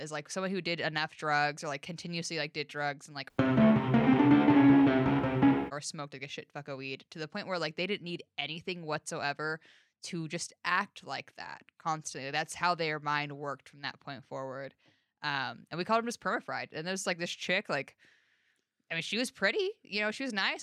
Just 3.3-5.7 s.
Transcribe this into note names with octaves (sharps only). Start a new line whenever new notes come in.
C3
D2 A3
C3
D2 A#3
C4
C3
D4
D2 D4
C3 D4
C#4
C#2
C3
C#2
C3
C#2 C#4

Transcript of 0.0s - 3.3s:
Is like someone who did enough drugs or like continuously like did drugs and like